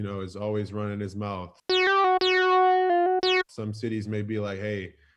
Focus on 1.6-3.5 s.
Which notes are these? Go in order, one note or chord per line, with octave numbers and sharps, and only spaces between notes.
F#4
G4
F#4
F#4
F4
F#4
F#4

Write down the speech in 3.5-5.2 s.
Some cities may be like, "Hey,